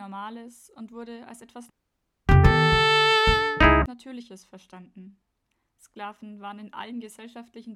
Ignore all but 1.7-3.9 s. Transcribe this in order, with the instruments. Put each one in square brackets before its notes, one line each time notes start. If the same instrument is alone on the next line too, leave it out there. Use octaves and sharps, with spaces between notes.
[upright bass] F2 C#3 [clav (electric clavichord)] G4
[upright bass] D#3 B3 [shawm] A4
[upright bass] D3
D4
[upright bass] C#2 G#3 [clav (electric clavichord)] D#4 E4 G#4